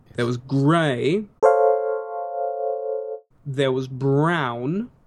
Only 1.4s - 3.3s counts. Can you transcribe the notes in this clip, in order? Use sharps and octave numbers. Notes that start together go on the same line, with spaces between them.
A4 C5 C#5 F5